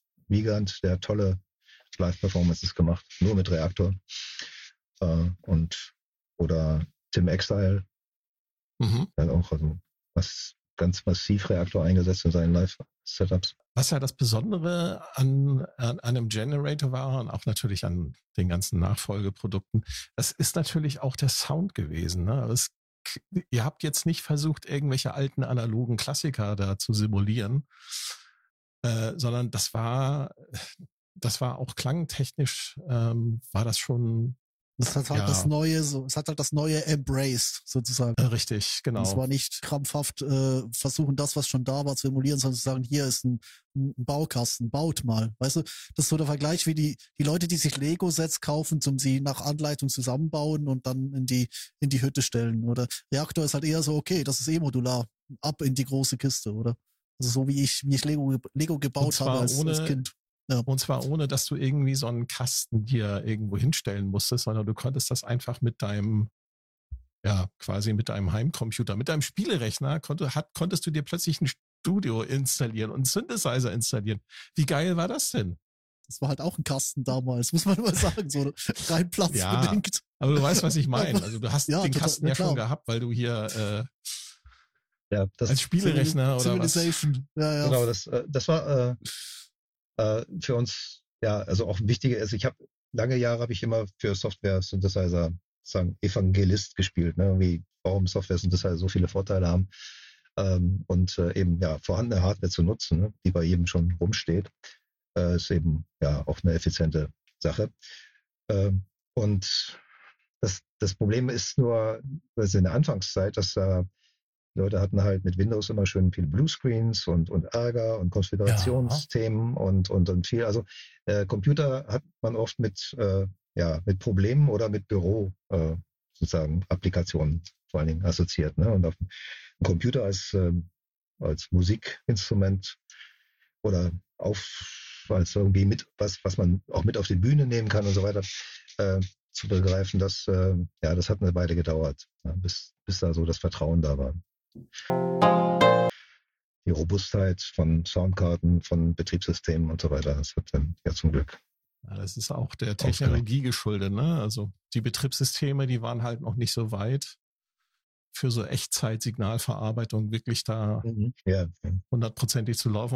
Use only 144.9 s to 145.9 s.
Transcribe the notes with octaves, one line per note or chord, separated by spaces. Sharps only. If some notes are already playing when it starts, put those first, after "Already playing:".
Already playing: C3 F3
F3 G#3
A#2 C5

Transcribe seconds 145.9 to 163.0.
Die Robustheit von Soundkarten, von Betriebssystemen und so weiter, das hat dann ja zum Glück Ja, das ist auch der Technologie geschuldet, ne? Also die Betriebssysteme, die waren halt noch nicht so weit für so Echtzeitsignalverarbeitung wirklich da mhm. ja. hundertprozentig zu laufen.